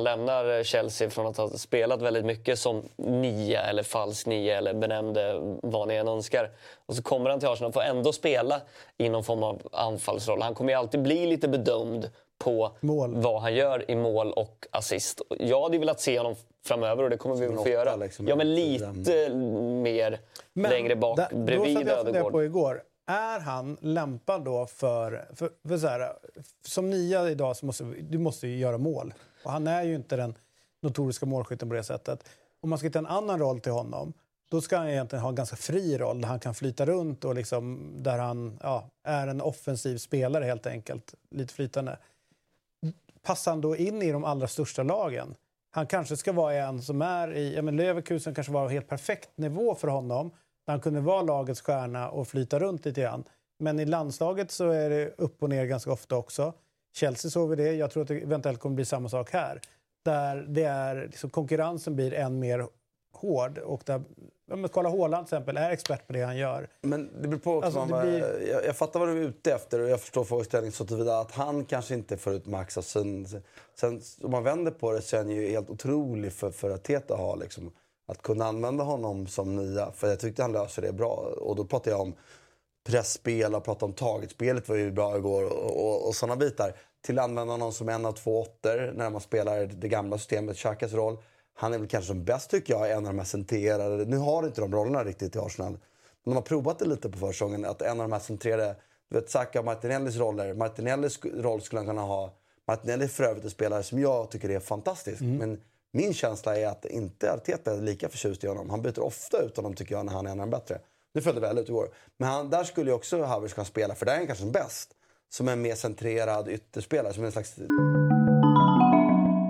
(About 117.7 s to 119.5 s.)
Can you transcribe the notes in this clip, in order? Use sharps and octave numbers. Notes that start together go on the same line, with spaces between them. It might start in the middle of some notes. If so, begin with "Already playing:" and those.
Already playing: D4 F#6
D3
D3
A3
D3
D4 A5
F#3 B5
A5
B3 F#5
D4 E5
F#3
F#3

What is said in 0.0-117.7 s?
lämnar Chelsea från att ha spelat väldigt mycket som nia eller falsk nia eller benämnde vad ni än önskar. Och så kommer han till Arsenal och får ändå spela i någon form av anfallsroll. Han kommer ju alltid bli lite bedömd på mål. vad han gör i mål och assist. Jag hade velat se honom framöver och det kommer vi väl få göra. Liksom, ja, men lite mer men, längre bak där, bredvid Ödegård. Då satt jag på igår är han lämpad då för... för, för så här, som nia idag så måste du måste ju göra mål. Och han är ju inte den notoriska målskytten på det sättet. Om man ska hitta en annan roll till honom då ska han egentligen ha en ganska fri roll där han kan flyta runt och liksom, där han ja, är en offensiv spelare helt enkelt. Lite flytande. Passar han då in i de allra största lagen? Han kanske ska vara en som är i... Ja, men Leverkusen kanske var helt perfekt nivå för honom han kunde vara lagets stjärna och flyta runt lite grann. Men i landslaget så är det upp och ner ganska ofta också. Chelsea såg vi det. Jag tror att det eventuellt kommer bli samma sak här. Där det är, liksom, konkurrensen blir än mer hård. Och där, men kolla Haaland till exempel, är expert på det han gör. Men det beror på också alltså, blir... jag, jag, fattar vad du är ute efter och jag förstår frågeställningen så tillvida att han kanske inte får ut max sin... Sen om man vänder på det så är han ju helt otrolig för, för att Teta har liksom att kunna använda honom som nia. För jag tyckte han löser det bra. Och då pratar jag om pressspel och pratar om taget. Spelet var ju bra igår och, och, och sådana bitar. Till att använda honom som en av två åttor när man spelar det gamla systemet, Xhakas roll. Han är väl kanske som bäst tycker jag, en av de här centrerade. Nu har inte de rollerna riktigt i Arsenal. Men de har provat det lite på försäsongen. Att en av de här centrerade, du vet Saka och Martinellis roller. Martinellis roll skulle han kunna ha. Martinelli är för övrigt en spelare som jag tycker är fantastisk. Mm. Men min känsla är att inte Arteta är lika förtjust i honom. Han byter ofta ut honom tycker jag när han är en av de bättre. Det väl ut igår. Men han, där skulle ju också Havertz kunna spela, för där är han kanske som bäst. Som en mer centrerad ytterspelare, som en slags